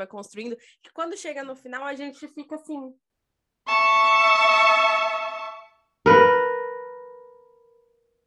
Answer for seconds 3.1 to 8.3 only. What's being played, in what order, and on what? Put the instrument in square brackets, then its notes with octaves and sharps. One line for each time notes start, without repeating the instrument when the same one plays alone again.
[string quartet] E5 A5 C#6
[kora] A#4 B4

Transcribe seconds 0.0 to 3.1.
vai construindo, que quando chega no final a gente fica assim,